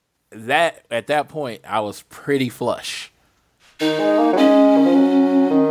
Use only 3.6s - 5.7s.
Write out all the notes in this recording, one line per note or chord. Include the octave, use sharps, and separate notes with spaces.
D#3 D#4
G#3
A#3
F#3
G#3 C#4
D#3
F3
F#3
D#3